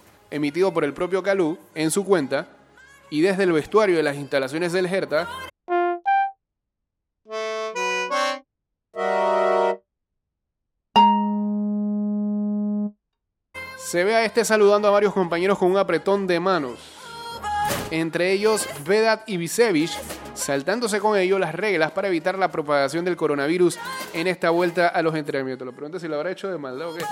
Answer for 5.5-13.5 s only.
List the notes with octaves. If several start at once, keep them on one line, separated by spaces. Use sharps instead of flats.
F4
G5
A3
F#3 B4
C4 D4 C#5
G3 F#4 A#4 D#5 E5
G#3 A#5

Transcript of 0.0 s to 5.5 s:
emitido por el propio Kalou en su cuenta, y desde el vestuario de las instalaciones del Hertha,